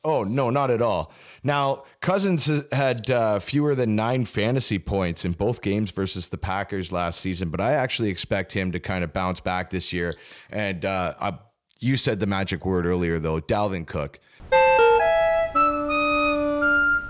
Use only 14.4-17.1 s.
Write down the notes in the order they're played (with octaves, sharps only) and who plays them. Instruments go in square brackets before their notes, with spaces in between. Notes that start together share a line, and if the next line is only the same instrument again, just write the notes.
[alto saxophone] C5 [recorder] A5
[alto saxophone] A#4
[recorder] E5 [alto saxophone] G#5
[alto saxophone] D4 [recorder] E6
[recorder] D#6
F6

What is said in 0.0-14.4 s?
Oh no, not at all. Now Cousins had uh, fewer than nine fantasy points in both games versus the Packers last season, but I actually expect him to kind of bounce back this year. And uh, I, you said the magic word earlier, though, Dalvin Cook.